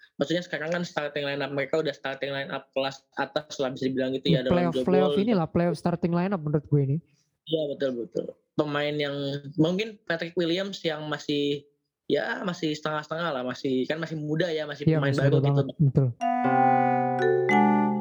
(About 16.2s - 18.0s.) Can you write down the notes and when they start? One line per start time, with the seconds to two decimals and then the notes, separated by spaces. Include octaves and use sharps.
16.21 B3 F5
16.44 C3
17.19 F#4 A4
17.49 G#3 D4 F#5 G#5